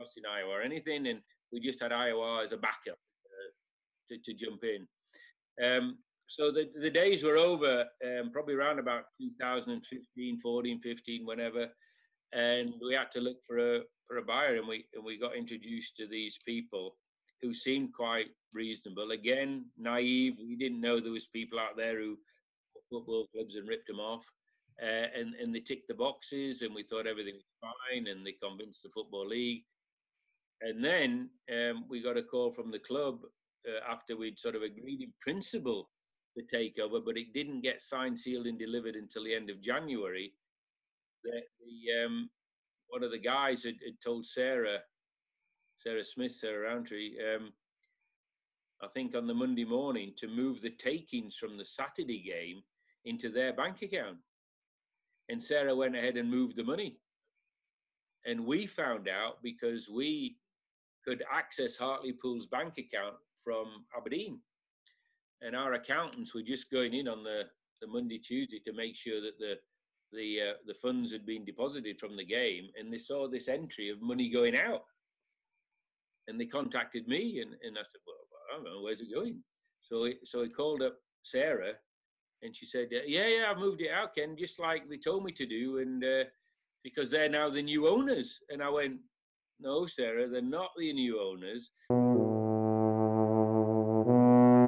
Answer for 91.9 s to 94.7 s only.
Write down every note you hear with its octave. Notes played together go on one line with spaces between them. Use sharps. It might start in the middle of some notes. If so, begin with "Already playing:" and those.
Already playing: B2
A2
B2